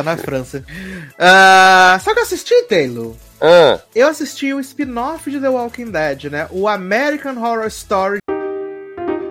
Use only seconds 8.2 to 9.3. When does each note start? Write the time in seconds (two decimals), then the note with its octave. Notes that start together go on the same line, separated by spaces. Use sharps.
8.28 D#4 G4
8.97 F4
9.08 D#4 G4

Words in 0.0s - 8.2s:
na França. Ah, sabe o que eu assisti, Taylor? Ah, Eu assisti o spin-off de The Walking Dead, né? O American Horror Story